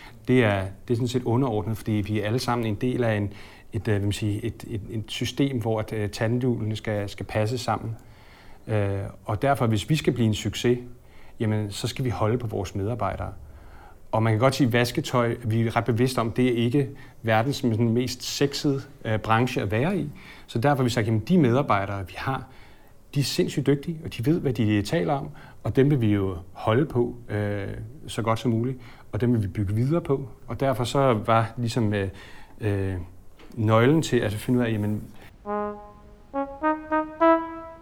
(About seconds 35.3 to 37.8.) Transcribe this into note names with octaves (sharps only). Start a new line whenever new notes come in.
G#3
C#4
D#4
D#4
E4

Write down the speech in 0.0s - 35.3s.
Det er, det er sådan set underordnet, fordi vi er alle sammen en del af en, et, øh, vil sige, et, et, et system, hvor at, øh, tandhjulene skal, skal passe sammen. Øh, og derfor, hvis vi skal blive en succes, jamen, så skal vi holde på vores medarbejdere. Og man kan godt sige, at vasketøj, vi er ret bevidste om, det er ikke verdens mest sexede øh, branche at være i. Så derfor har vi sagt, at de medarbejdere, vi har, de er sindssygt dygtige, og de ved, hvad de taler om, og dem vil vi jo holde på øh, så godt som muligt, og dem vil vi bygge videre på. Og derfor så var ligesom øh, øh, nøglen til at finde ud af, jamen,